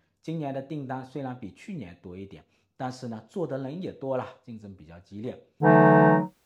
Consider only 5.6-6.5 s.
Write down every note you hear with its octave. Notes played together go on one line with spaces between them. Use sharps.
D3 E3 F#3 A3 D#4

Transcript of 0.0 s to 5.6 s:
今年的订单虽然比去年多一点，但是呢，做的人也多了，竞争比较激烈。